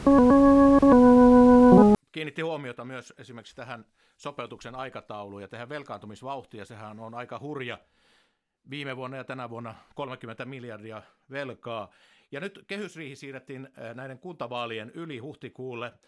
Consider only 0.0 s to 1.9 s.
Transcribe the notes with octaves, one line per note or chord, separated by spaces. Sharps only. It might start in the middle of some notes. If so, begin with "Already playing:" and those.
C#4
B3
C#4
C#4
B3
F#3
G#3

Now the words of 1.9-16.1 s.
kiinnitti huomiota myös esimerkiksi tähän sopeutuksen aikatauluun ja tähän velkaantumisvauhtiin ja sehän on aika hurja– viime vuonna ja tänä vuonna 30 miljardia velkaa. Ja nyt kehysriihi siirrettiin äh, näiden kuntavaalien yli huhtikuulle,